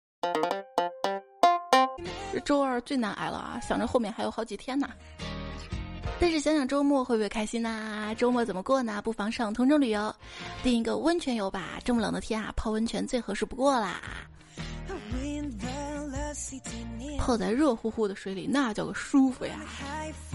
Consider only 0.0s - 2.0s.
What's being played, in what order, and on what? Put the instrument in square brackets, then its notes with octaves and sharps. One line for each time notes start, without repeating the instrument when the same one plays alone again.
[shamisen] F3
D#3
F3
G3
F3
G3
F4
C4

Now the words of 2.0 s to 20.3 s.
这周二最难挨了啊！想着后面还有好几天呢。但是想想周末会不会开心呐？周末怎么过呢？不妨上同城旅游，订一个温泉游吧。这么冷的天啊，泡温泉最合适不过啦。泡在热乎乎的水里，那叫个舒服呀。